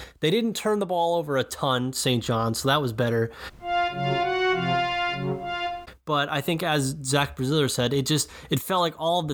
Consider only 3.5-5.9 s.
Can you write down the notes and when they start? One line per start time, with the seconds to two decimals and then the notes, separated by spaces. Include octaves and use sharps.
3.62 F4 F5
3.91 C#3 F#3 F4 F5
4.21 F#4 F#5
4.50 C3 F3 F4 F5
5.10 C#3 F#3
5.39 F4 F5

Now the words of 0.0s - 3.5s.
they didn't turn the ball over a ton, St. John, so that was better.